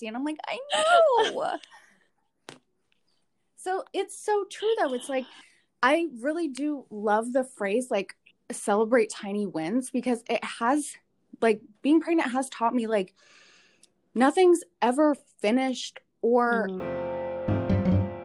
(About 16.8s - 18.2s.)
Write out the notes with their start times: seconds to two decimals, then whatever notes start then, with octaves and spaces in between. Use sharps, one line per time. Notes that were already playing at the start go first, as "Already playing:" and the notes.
Already playing: E2 C3 F3 A3 C4
17.48 E2 G#2 C3 F3 G#3 A3 C4
17.69 G2 G3
17.85 F#3
17.91 G2 G3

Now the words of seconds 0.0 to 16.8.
And i'm like i know. So it's so true though. It's like I really do love the phrase like celebrate tiny wins because it has like being pregnant has taught me like nothing's ever finished or mm-hmm.